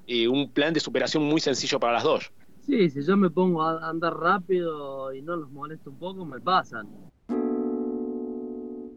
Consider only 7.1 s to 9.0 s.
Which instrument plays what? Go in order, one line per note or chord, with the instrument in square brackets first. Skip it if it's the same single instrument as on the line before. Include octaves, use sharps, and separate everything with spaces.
[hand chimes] A#3 B3 D4 F#4 A4